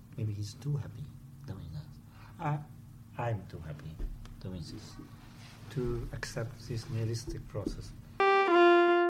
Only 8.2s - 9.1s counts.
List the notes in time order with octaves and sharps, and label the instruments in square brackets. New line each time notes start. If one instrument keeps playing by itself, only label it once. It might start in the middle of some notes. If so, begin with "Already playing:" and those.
Already playing: [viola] G4
F4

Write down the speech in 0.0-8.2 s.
Maybe he's too happy doing that. I, I'm too happy doing this. To accept this nihilistic process.